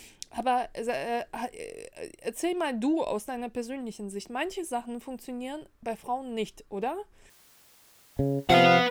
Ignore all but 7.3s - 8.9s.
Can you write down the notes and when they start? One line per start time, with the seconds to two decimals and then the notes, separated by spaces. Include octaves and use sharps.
8.19 C#3
8.50 C3 F3 B4 F5 F#5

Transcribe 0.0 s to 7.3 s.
Aber äh, äh, erzähl mal du aus deiner persönlichen Sicht. Manche Sachen funktionieren bei Frauen nicht, oder?